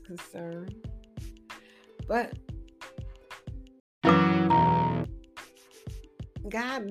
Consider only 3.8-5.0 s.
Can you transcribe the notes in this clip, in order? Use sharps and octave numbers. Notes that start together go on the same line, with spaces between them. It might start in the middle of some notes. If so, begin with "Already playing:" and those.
F#2 E3 F#3 E4 B4 D6
B1 E2 A#5